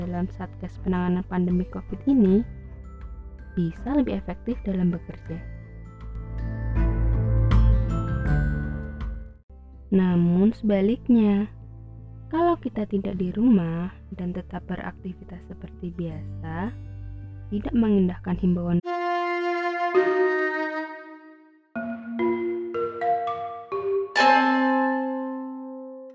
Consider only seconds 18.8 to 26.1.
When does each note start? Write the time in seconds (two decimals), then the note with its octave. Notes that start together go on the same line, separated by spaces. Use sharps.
18.84 F4
19.95 D#4 F#4
21.76 A#3
22.19 F4
22.74 A#4
23.01 F5
23.27 D6
23.72 G4
24.16 C4 C5 G#5 A5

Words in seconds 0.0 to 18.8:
dalam Satgas Penanganan Pandemi Covid ini bisa lebih efektif dalam bekerja. Namun sebaliknya, kalau kita tidak di rumah dan tetap beraktivitas seperti biasa, tidak mengindahkan himbauan